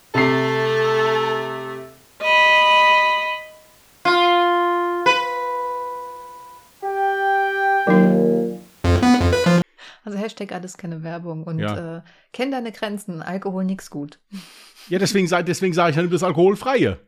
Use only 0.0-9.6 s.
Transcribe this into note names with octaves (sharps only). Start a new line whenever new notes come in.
C3 A3 A4 C7
D#5 B5
F4
B4
G4 G5
D#2 A#2 F#3 D#4
F2
B3
F2
B4
F3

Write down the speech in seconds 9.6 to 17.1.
Also Hashtag alles keine Werbung und Ja. äh, kenn deine Grenzen, Alkohol nix gut. ja, deswegen, deswegen sage ich dann das Alkoholfreie.